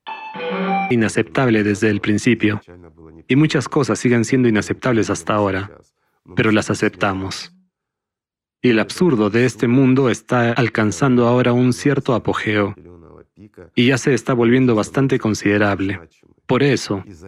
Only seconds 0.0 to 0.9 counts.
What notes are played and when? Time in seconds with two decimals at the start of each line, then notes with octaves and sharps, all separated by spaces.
0.08 A5
0.35 E3 B4
0.50 F#3 G3
0.68 G5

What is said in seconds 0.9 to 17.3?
inaceptable desde el principio. Y muchas cosas siguen siendo inaceptables hasta ahora, pero las aceptamos. Y el absurdo de este mundo está alcanzando ahora un cierto apogeo y ya se está volviendo bastante considerable. Por eso,